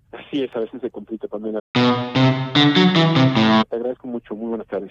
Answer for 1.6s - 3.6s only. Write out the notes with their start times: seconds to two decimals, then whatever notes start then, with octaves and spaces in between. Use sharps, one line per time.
1.76 B2
2.16 C3
2.56 D3
2.76 F#3
2.96 E3
3.16 C3
3.37 A2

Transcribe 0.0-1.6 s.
Así es, a veces se complica, Pamela.